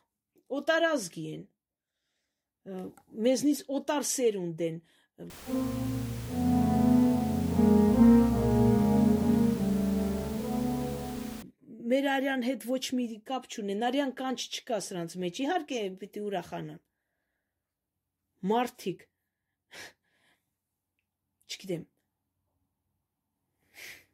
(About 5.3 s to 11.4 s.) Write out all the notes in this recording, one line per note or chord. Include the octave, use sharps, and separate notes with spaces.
C2 A#2 A#3 C4
F2 C#3 A3 B3
F2 C#3
G#3 A#3
C2 A#2 A#3 C4
G#3 A#3
F2 C#3
G#3 A#3
D2 C#3 G3 A3
C#2 C#3 A3 B3